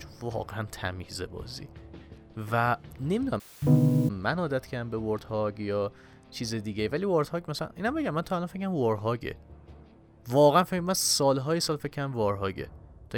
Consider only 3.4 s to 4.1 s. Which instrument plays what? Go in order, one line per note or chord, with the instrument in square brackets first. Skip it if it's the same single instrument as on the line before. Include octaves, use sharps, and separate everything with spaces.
[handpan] D3
[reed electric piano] B2 B3 D#4 B4 [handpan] D#3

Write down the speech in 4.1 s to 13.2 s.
من عادت کردم به ورد هاگ یا چیز دیگه. ولی ورد هاگ مثلا اینا بگم من تا الان فکرم وار هاگه واقعا فکر من سالهای سال فکر کنم وار هاگه تا